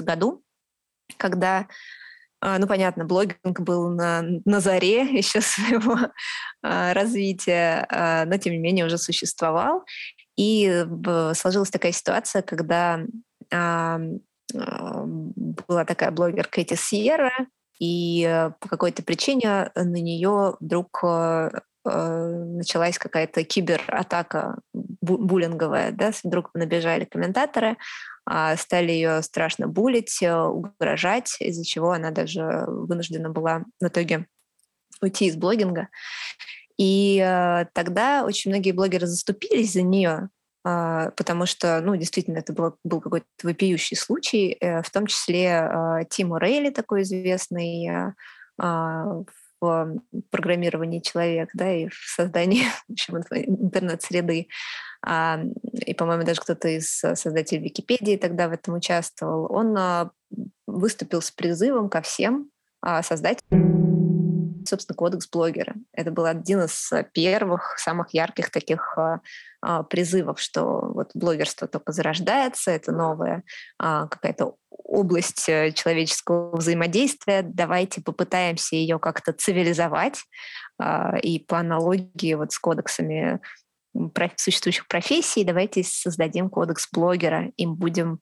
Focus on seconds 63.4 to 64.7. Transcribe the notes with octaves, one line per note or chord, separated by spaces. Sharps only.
E3 F#3 G3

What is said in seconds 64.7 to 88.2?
собственно, кодекс блогера. Это был один из первых, самых ярких таких а, а, призывов, что вот блогерство только зарождается, это новая какая-то область э, человеческого взаимодействия. Давайте попытаемся ее как-то цивилизовать. И по аналогии вот с кодексами существующих профессий, давайте создадим кодекс блогера, и будем